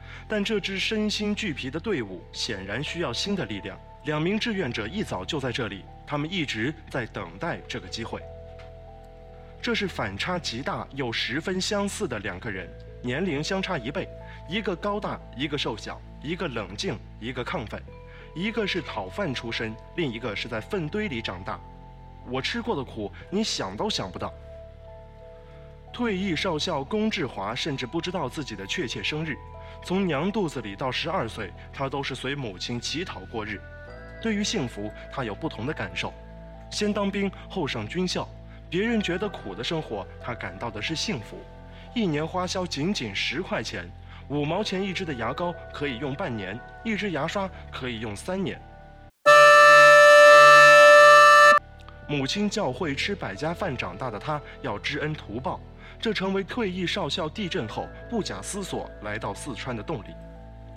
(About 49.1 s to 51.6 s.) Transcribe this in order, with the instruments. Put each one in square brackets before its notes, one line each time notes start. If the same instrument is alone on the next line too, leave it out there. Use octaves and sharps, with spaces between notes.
[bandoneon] D5 E6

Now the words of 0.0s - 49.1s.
但这支身心俱疲的队伍显然需要新的力量。两名志愿者一早就在这里，他们一直在等待这个机会。这是反差极大又十分相似的两个人，年龄相差一倍，一个高大，一个瘦小；一个冷静，一个亢奋；一个是讨饭出身，另一个是在粪堆里长大。我吃过的苦，你想都想不到。退役少校龚志华甚至不知道自己的确切生日，从娘肚子里到十二岁，他都是随母亲乞讨过日。对于幸福，他有不同的感受。先当兵，后上军校，别人觉得苦的生活，他感到的是幸福。一年花销仅仅十块钱，五毛钱一支的牙膏可以用半年，一支牙刷可以用三年。